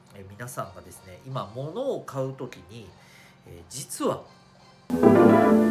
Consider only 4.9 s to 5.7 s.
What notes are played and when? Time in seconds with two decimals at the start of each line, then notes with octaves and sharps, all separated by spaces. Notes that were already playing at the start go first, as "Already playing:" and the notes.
Already playing: E2
5.03 A2 E4 G4
5.15 D4 F4
5.22 A2
5.29 E4
5.43 A3 D4